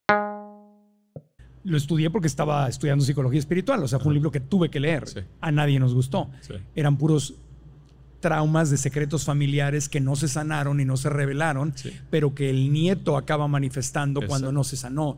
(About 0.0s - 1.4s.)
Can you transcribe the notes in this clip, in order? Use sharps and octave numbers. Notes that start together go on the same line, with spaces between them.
G#3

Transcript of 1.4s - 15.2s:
Lo estudié porque estaba estudiando psicología espiritual, o sea, fue un libro que tuve que leer. A nadie nos gustó. Eran puros traumas de secretos familiares que no se sanaron y no se revelaron, Sí. pero que el nieto acaba manifestando cuando no se sanó.